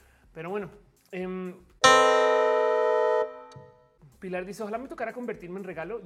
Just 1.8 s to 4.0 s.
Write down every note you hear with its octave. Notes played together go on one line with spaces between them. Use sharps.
C4 A4 B4 D#5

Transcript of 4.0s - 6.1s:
Pilar dice: Ojalá me tocara convertirme en regalo.